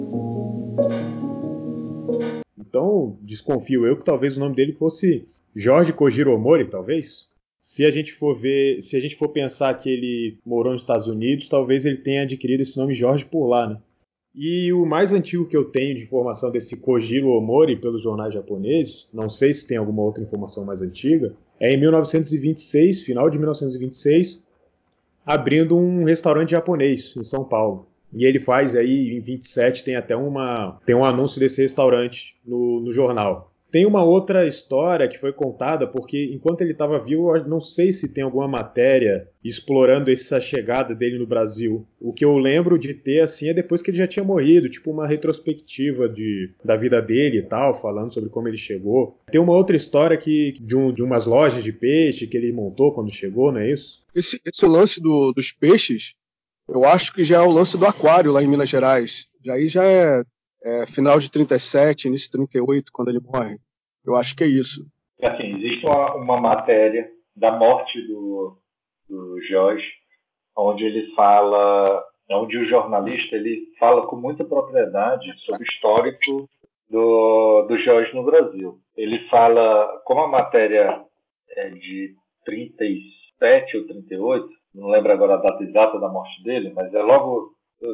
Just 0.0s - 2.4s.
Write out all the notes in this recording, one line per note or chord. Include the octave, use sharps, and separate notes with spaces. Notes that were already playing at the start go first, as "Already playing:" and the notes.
Already playing: A#2 G#3 C#4
A#2
G#3
A#2
A#3 C#5
D#3
C#4
D#3
A#3
D#3
A#3 A#4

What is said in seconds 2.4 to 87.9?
Então, desconfio eu que talvez o nome dele fosse Jorge Kojiro Omori, talvez. Se a gente for ver, se a gente for pensar que ele morou nos Estados Unidos, talvez ele tenha adquirido esse nome Jorge por lá, né? E o mais antigo que eu tenho de informação desse Kojiro Omori pelos jornais japoneses, não sei se tem alguma outra informação mais antiga, é em 1926, final de 1926, abrindo um restaurante japonês em São Paulo. E ele faz aí em 27 tem até uma tem um anúncio desse restaurante no, no jornal. Tem uma outra história que foi contada porque enquanto ele estava vivo, eu não sei se tem alguma matéria explorando essa chegada dele no Brasil. O que eu lembro de ter assim é depois que ele já tinha morrido, tipo uma retrospectiva de, da vida dele e tal, falando sobre como ele chegou. Tem uma outra história que de, um, de umas lojas de peixe que ele montou quando chegou, não é isso? Esse, esse lance do, dos peixes eu acho que já é o lance do aquário lá em Minas Gerais. Já aí já é, é final de 37, início de 38, quando ele morre. Eu acho que é isso. Assim, existe uma, uma matéria da morte do, do Jorge onde ele fala, onde o jornalista ele fala com muita propriedade sobre o histórico do, do Jorge no Brasil. Ele fala, como a matéria é de 37 ou 38, não lembro agora a data exata da morte dele, mas é logo